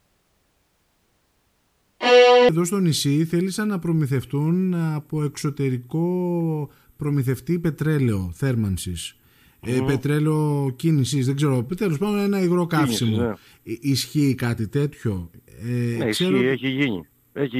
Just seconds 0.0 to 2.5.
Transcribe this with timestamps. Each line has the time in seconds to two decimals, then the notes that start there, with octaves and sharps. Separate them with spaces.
2.03 B3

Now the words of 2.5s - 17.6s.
εδώ στο νησί θέλησαν να προμηθευτούν από εξωτερικό προμηθευτή πετρέλαιο θέρμανσης. ε, πετρέλαιο κίνησης, δεν ξέρω, τέλος πάντων ένα υγρό καύσιμο. Ναι. Ισχύει κάτι τέτοιο; Ε, ναι, ξέρω... ισχύει, έχει γίνει. Έχει